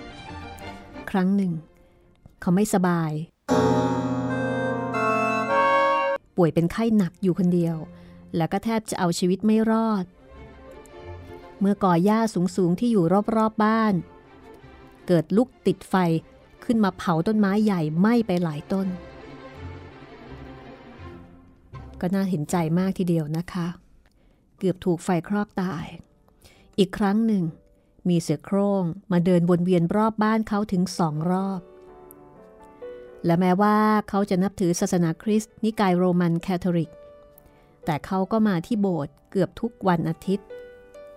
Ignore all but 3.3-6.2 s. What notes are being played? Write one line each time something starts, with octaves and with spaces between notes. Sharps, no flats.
F2 B2 F#3 C#4
A#3 C5
A3 F5 E6
D#4 C#5 G5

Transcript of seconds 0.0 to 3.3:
ครั้งหนึ่งเขาไม่สบาย